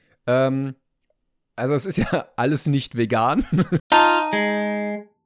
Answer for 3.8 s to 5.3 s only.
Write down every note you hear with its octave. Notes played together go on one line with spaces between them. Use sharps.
D#4 F4 A5
G#3